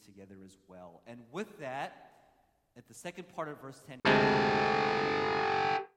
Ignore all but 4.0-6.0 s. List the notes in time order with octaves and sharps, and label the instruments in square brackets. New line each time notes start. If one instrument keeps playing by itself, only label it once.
[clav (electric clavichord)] D2 C3 G#3 [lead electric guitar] G4 A4